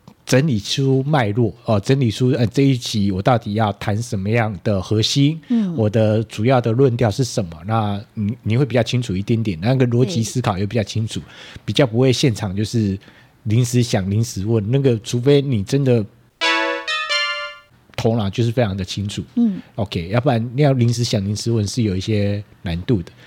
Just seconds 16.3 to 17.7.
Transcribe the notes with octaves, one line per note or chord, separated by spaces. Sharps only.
E4 B4 C#5 A5
D#5 E6 A6
D5 C6 F6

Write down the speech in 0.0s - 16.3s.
整理出脉络哦，整理出呃这一集我到底要谈什么样的核心？嗯，我的主要的论调是什么？那你你会比较清楚一点点，那个逻辑思考也比较清楚，比较不会现场就是。临时想临时问那个，除非你真的